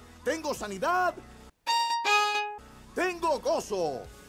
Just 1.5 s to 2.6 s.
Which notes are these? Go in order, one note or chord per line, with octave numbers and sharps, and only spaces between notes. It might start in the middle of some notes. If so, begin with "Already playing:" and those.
A#5
G#4 D#6